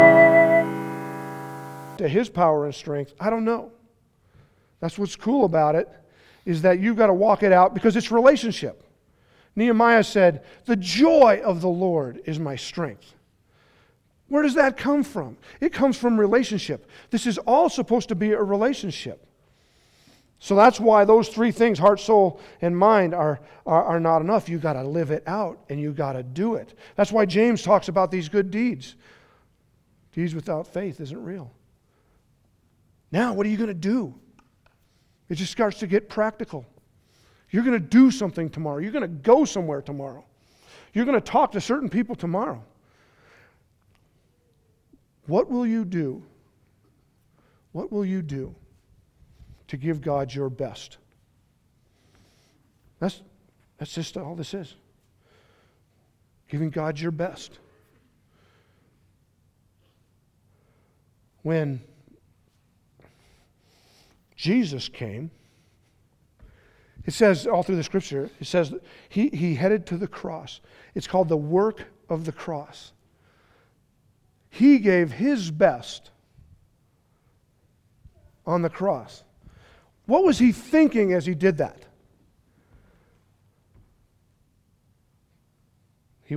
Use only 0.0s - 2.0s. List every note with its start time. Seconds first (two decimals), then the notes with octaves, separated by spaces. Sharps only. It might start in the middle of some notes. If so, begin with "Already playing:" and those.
Already playing: C#3 E3 G3 E5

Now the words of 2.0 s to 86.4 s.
to His power and strength, I don't know. That's what's cool about it, is that you've got to walk it out because it's relationship. Nehemiah said, The joy of the Lord is my strength. Where does that come from? It comes from relationship. This is all supposed to be a relationship. So that's why those three things, heart, soul, and mind, are, are, are not enough. You've got to live it out and you've got to do it. That's why James talks about these good deeds. Deeds without faith isn't real. Now, what are you going to do? It just starts to get practical. You're going to do something tomorrow. You're going to go somewhere tomorrow. You're going to talk to certain people tomorrow. What will you do? What will you do to give God your best? That's, that's just all this is. Giving God your best. When Jesus came, it says all through the scripture, it says he, he headed to the cross. It's called the work of the cross. He gave his best on the cross. What was he thinking as he did that? He